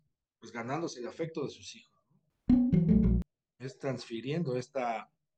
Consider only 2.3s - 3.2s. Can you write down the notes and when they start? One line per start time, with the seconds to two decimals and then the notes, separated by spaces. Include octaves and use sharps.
2.49 B3 C#4
2.72 E3 F#3
2.88 A#1 F#3 G3 A3
3.03 A#1 F#3 G#3